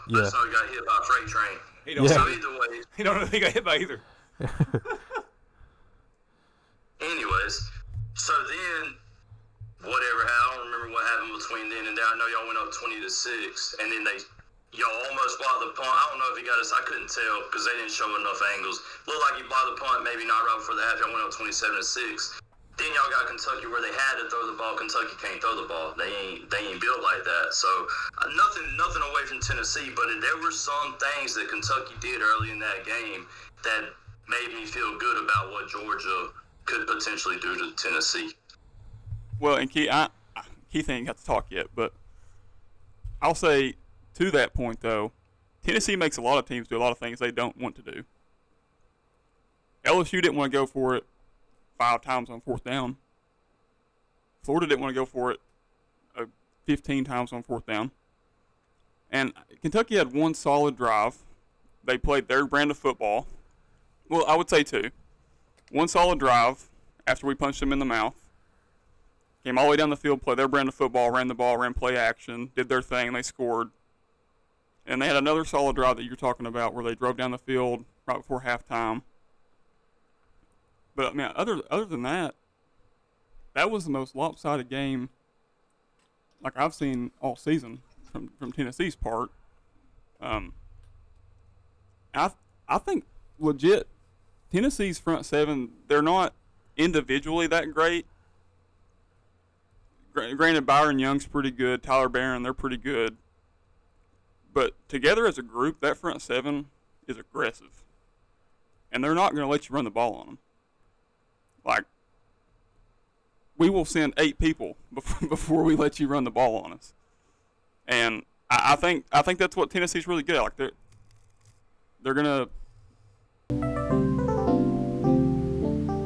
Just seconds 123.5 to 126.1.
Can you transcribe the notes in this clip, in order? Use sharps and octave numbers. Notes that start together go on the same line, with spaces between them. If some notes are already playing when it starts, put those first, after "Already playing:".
Already playing: C2 B2 B3 D4
E5
D5
D2 C3 G3 C4 C5
B4
A4
G4
C3 G3 B3 D4 F4
D2 C3 F3 C4 G4
F2 D3 A3 D4
G4